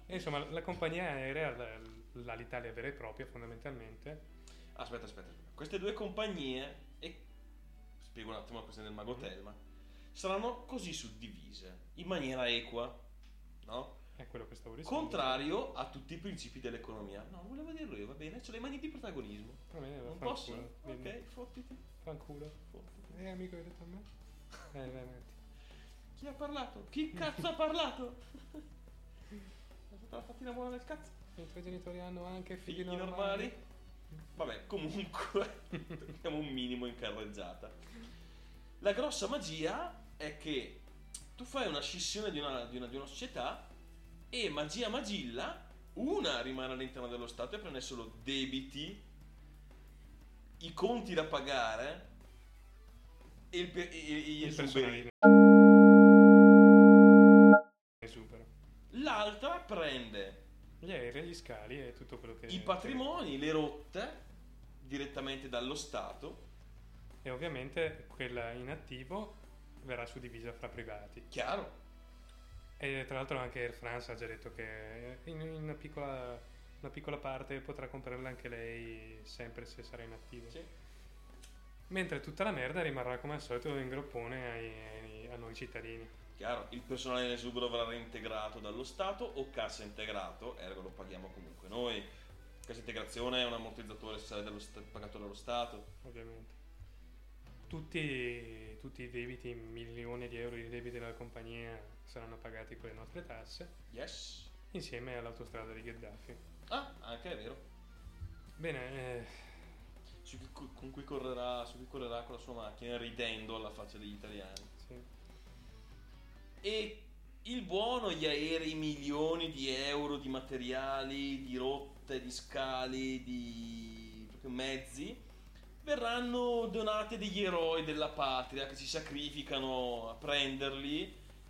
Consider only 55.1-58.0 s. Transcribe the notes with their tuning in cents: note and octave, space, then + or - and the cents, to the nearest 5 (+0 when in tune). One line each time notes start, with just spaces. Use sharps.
G#3 -10 C#4 +15 A#4 +0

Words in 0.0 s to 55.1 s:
insomma, la compagnia aerea, l'Alitalia vera e propria fondamentalmente, Aspetta, aspetta. Queste due compagnie, e spiego un attimo la questione del mago Telma, saranno così suddivise in maniera equa, no? È quello che stavo dicendo. Contrario a tutti i principi dell'economia. No, volevo dirlo io, va bene? C'ho le mani di protagonismo. Va bene, Non fanculo. posso? Dimmi. Ok, fottiti. Fanculo. fottiti. Eh, amico, hai detto a me? Eh, vai avanti. Chi ha parlato? Chi cazzo ha parlato? È stata la fattina buona del cazzo. I tuoi genitori hanno anche figli, Figli normali? Vabbè, comunque, torniamo un minimo in carreggiata. La grossa magia è che tu fai una scissione di una, di una- di una società e magia magilla, una rimane all'interno dello Stato e prende solo debiti, i conti da pagare e, il, pe- e- e gli Il esuberi.